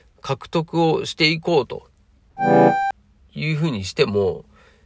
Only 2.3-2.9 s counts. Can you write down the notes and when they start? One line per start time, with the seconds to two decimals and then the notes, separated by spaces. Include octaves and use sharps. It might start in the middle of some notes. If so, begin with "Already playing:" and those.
2.39 C#3 E3 G3 B3 G5